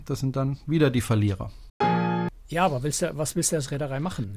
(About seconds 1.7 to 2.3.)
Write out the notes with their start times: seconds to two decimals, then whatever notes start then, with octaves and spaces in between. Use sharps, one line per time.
1.80 A#2 F3 G#4 G#5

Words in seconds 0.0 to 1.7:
Das sind dann wieder die Verlierer.